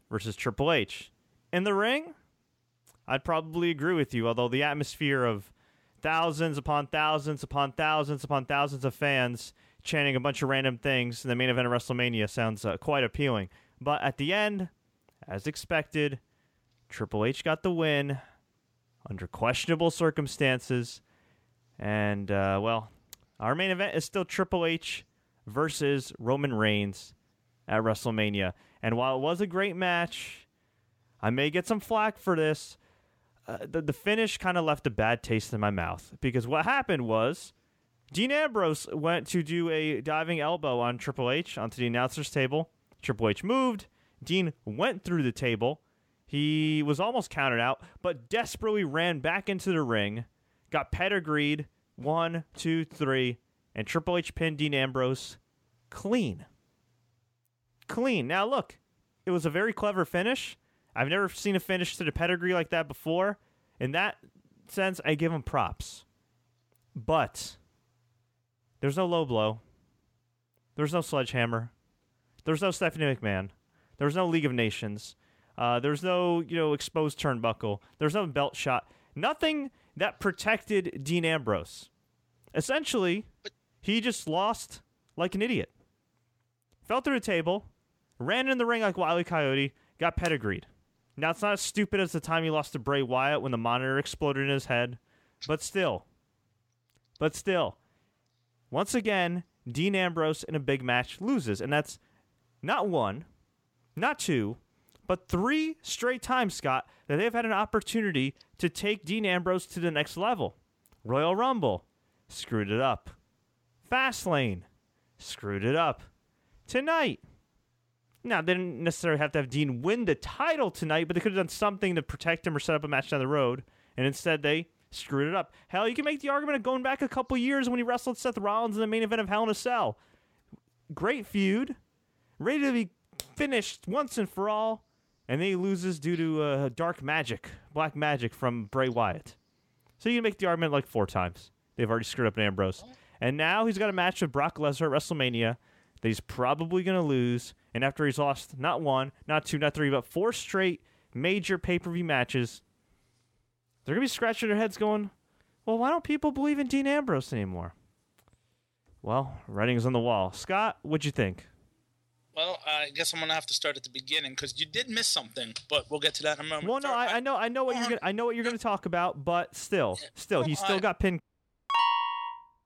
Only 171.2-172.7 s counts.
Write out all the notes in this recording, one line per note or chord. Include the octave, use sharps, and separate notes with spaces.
A#5 B5 C#6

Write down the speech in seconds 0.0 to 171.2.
versus Triple H. In the ring, I'd probably agree with you, although the atmosphere of thousands upon thousands upon thousands upon thousands of fans chanting a bunch of random things in the main event of WrestleMania sounds uh, quite appealing. But at the end, as expected, Triple H got the win under questionable circumstances. And, uh, well, our main event is still Triple H versus Roman Reigns at WrestleMania. And while it was a great match, I may get some flack for this. Uh, the, the finish kind of left a bad taste in my mouth because what happened was Dean Ambrose went to do a diving elbow on Triple H onto the announcer's table. Triple H moved. Dean went through the table. He was almost counted out, but desperately ran back into the ring, got pedigreed one, two, three, and Triple H pinned Dean Ambrose clean. Clean. Now, look, it was a very clever finish. I've never seen a finish to the pedigree like that before. In that sense, I give him props. But there's no low blow. There's no sledgehammer. There's no Stephanie McMahon. There's no League of Nations. Uh, there's no you know exposed turnbuckle. There's no belt shot. Nothing that protected Dean Ambrose. Essentially, he just lost like an idiot. Fell through the table, ran in the ring like Wile E. Coyote, got pedigreed. Now, it's not as stupid as the time he lost to Bray Wyatt when the monitor exploded in his head, but still. But still. Once again, Dean Ambrose in a big match loses, and that's not one, not two, but three straight times, Scott, that they've had an opportunity to take Dean Ambrose to the next level. Royal Rumble, screwed it up. Fastlane, screwed it up. Tonight, now, they didn't necessarily have to have Dean win the title tonight, but they could have done something to protect him or set up a match down the road. And instead, they screwed it up. Hell, you can make the argument of going back a couple years when he wrestled Seth Rollins in the main event of Hell in a Cell. Great feud, ready to be finished once and for all, and then he loses due to uh, dark magic, black magic from Bray Wyatt. So you can make the argument like four times. They've already screwed up Ambrose. And now he's got a match with Brock Lesnar at WrestleMania that he's probably going to lose. And after he's lost not one, not two, not three, but four straight major pay per view matches, they're going to be scratching their heads going, well, why don't people believe in Dean Ambrose anymore? Well, writing's on the wall. Scott, what'd you think? Well, I guess I'm gonna have to start at the beginning because you did miss something, but we'll get to that in a moment. Well, no, I, I know, I know what you're, gonna, I know what you're going to talk about, but still, still, he still got pinned